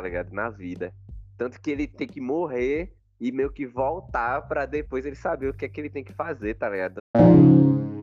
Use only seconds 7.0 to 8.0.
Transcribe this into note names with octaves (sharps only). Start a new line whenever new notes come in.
A#2
G#2 F3
C#3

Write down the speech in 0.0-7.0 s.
ligado? Na vida. Tanto que ele tem que morrer e meio que voltar para depois ele saber o que é que ele tem que fazer, tá ligado?